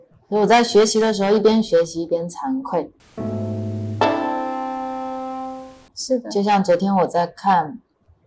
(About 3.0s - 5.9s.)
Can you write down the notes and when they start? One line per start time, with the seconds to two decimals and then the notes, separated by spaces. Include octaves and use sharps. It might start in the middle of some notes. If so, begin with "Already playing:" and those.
3.18 G#2 B2 A3
4.01 C4 D4 E4 A4 A5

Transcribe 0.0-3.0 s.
所以我在学习的时候，一边学习一边惭愧。